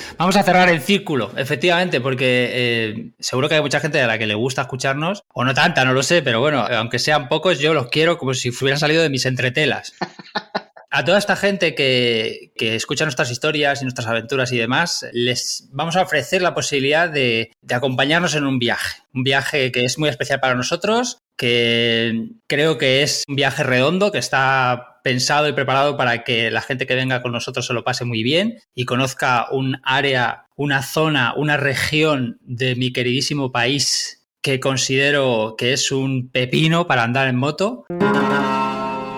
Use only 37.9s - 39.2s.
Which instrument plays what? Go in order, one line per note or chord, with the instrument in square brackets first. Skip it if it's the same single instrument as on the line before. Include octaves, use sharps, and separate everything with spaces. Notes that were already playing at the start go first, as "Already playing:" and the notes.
Already playing: [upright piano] F3
[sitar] C#3 [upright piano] G#3
[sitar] C#3
C3
C#3
C3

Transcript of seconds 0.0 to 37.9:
vamos a cerrar el círculo, efectivamente, porque eh, seguro que hay mucha gente a la que le gusta escucharnos, o no tanta, no lo sé, pero bueno, aunque sean pocos, yo los quiero como si hubieran salido de mis entretelas. A toda esta gente que, que, escucha nuestras historias y nuestras aventuras y demás, les vamos a ofrecer la posibilidad de, de acompañarnos en un viaje. Un viaje que es muy especial para nosotros, que creo que es un viaje redondo, que está pensado y preparado para que la gente que venga con nosotros se lo pase muy bien y conozca un área, una zona, una región de mi queridísimo país que considero que es un pepino para andar en moto.